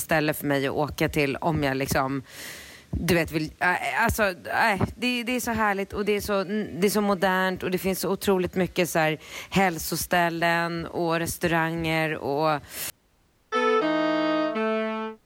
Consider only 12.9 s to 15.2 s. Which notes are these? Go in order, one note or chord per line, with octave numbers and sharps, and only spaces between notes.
B3 A4
E3 A3 D#4
A3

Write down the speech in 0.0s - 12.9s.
ställe för mig att åka till om jag liksom du vet, vill, äh, alltså, äh, det, det är så härligt och det är så, det är så modernt och det finns så otroligt mycket så här, hälsoställen och restauranger och